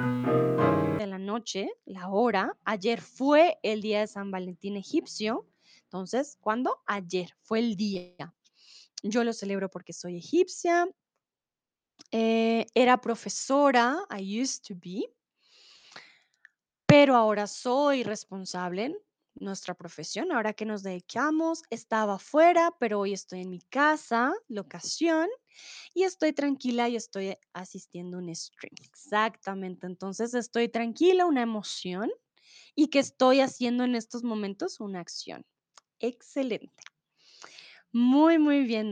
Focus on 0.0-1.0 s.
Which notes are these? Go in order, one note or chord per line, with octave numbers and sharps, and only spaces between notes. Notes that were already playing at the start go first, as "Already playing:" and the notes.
Already playing: B2 F#6
C3 F3 A#3 D#4
G2 D#3 G#3 C#4 E4 C6